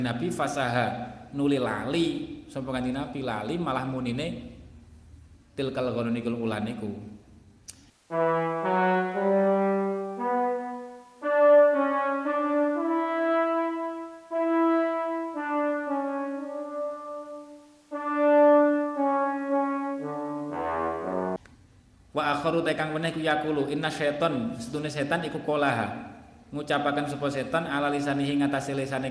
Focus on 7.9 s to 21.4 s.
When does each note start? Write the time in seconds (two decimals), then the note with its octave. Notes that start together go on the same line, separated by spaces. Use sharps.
8.12 E3
8.63 F#3
9.15 G3
10.18 B3
11.22 D4
11.73 C#4
12.25 D4
12.77 E4
14.32 E4
15.35 D4
15.87 C#4
16.38 D4
17.93 D4
18.96 C#4
19.48 C#4
20.00 D3
20.51 E2
21.03 F#2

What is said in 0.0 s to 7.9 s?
Nabi fasaha nuli lali. Sapa kanjeng Nabi? Lali malah munine tilkal ghoronikul ulaniku